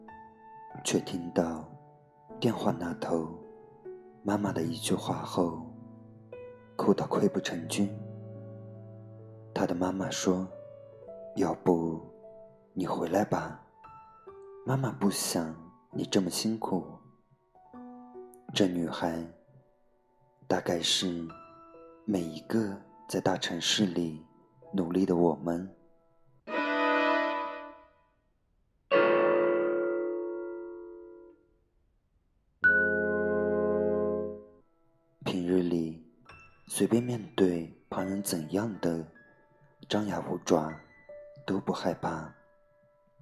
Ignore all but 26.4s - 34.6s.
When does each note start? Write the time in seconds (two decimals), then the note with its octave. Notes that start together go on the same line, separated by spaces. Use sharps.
26.51 D4 E4 B4 D#5 B5
28.92 D#4 F4 A4 B4 C#5
32.64 F2 G#3 C5 F#6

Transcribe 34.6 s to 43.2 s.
平日里。随便面对旁人怎样的张牙舞爪都不害怕，